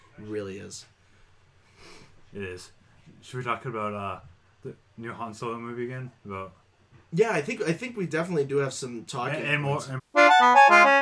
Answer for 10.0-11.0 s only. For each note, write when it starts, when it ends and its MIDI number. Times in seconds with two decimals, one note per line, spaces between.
10.16 10.25 62
10.16 10.25 65
10.29 10.40 78
10.29 10.40 81
10.41 10.51 59
10.55 10.67 73
10.55 10.67 80
10.55 10.67 81
10.70 10.83 56
10.70 10.83 65
10.85 10.99 61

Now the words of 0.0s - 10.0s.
It really is. It is. Should we talk about uh, the new Han Solo movie again? About Yeah, I think I think we definitely do have some talking and, and more and